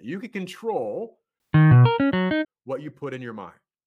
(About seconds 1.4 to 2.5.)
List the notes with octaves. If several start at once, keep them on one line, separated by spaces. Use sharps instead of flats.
D#3
B2
A#4
C#4
F#3
D#4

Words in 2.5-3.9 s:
what you put in your mind